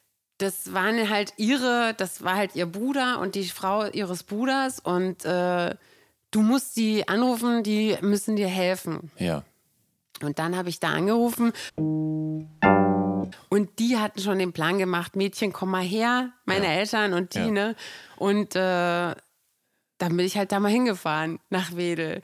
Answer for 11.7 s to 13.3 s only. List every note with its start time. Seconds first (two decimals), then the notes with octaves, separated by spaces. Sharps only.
11.78 D#3
12.62 G2 F#3 F5 G5 A5